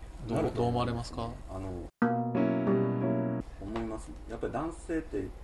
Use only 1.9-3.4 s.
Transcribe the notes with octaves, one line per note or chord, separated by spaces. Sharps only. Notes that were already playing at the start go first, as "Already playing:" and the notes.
B2 A#3
F#3 A#3 C#4 E4
B2 G3
F#3 A#3 C#4 E4